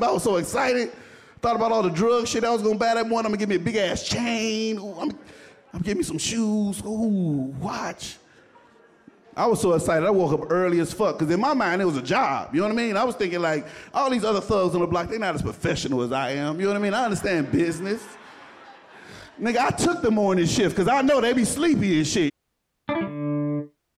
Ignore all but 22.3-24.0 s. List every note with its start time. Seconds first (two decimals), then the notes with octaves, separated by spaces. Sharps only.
22.89 D4
22.95 E4
23.01 G3
23.07 D3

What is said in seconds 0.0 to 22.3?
I was so excited. Thought about all the drug shit I was gonna buy that morning. I'm gonna give me a big ass chain. Ooh, I'm, I'm give me some shoes. Ooh, watch. I was so excited. I woke up early as fuck because in my mind it was a job. You know what I mean? I was thinking like all these other thugs on the block, they're not as professional as I am. You know what I mean? I understand business. Nigga, I took the morning shift because I know they be sleepy and shit.